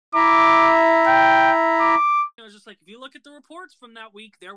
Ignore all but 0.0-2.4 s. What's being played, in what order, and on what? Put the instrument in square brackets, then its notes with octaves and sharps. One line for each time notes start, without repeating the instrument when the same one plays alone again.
[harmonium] E4 E5 A#5 [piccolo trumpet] D6
[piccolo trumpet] G5
D6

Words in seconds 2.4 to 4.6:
it was just like if you look at the reports from that week, there